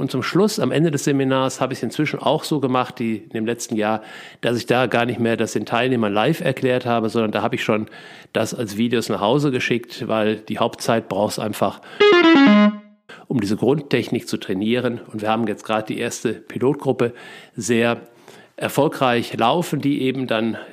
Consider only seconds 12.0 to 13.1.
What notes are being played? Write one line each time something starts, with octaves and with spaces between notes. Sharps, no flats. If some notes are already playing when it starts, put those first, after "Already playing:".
G#4
F4
E4
C#4
G#3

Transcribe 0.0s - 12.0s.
Und zum Schluss, am Ende des Seminars, habe ich es inzwischen auch so gemacht, die in dem letzten Jahr, dass ich da gar nicht mehr das den Teilnehmern live erklärt habe, sondern da habe ich schon das als Videos nach Hause geschickt, weil die Hauptzeit brauchst einfach,